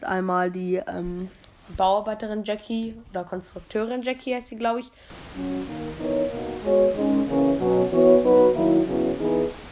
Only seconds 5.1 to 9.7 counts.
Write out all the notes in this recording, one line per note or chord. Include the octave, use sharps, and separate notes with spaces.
F#3 C#4 F#4
D#3 A#3 D#4
E3 B3 D#4 A#4 C#5
B2 A#3 D#4 F#4
G#3 B3 F#4 C#5
D#3 G#3 C#4
C#3 E3 A#3 C#4
B2 F#3 C#4
E3 B3 F#4 C#5
F#3 B3 D#4 F#4 B4
D#3 F#3 A#3 E4
C#3 F#3 B3 E4
E3 B3 D#4 G#4 B4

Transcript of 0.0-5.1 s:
Einmal die ähm, Bauarbeiterin Jackie oder Konstrukteurin Jackie heißt sie, glaube ich.